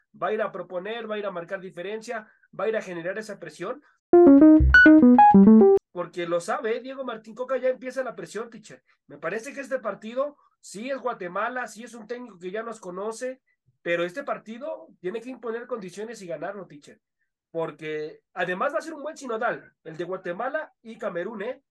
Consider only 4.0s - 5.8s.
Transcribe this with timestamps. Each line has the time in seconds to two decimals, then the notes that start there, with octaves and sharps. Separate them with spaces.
4.13 F4
4.27 C#4
4.41 D#4
4.60 C2
4.74 F#6
4.86 D#4
5.02 B3
5.18 G#5
5.34 G3
5.47 A3
5.61 G4